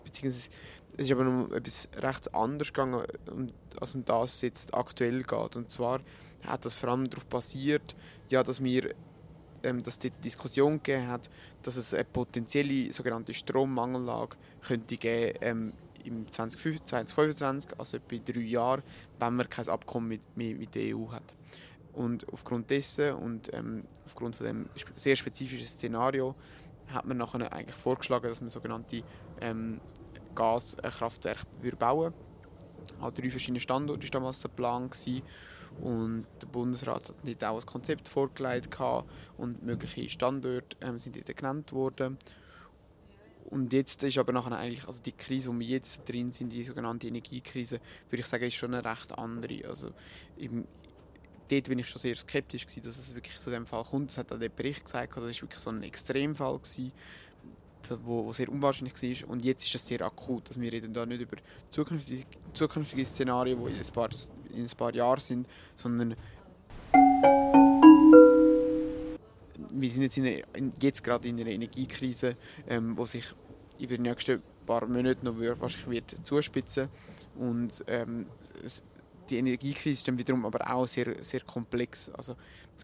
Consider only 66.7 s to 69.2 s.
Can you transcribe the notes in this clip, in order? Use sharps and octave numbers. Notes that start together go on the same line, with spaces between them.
C#4 F#5
C#5 G#5
C#4 A5
D#4 B5
B4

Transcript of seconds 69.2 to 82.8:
wir sind jetzt, in einer, jetzt gerade in einer Energiekrise, ähm, wo sich über die nächsten paar Monate noch wahrscheinlich wird zuspitzen und ähm, es, die Energiekrise ist dann wiederum aber auch sehr, sehr komplex. Also es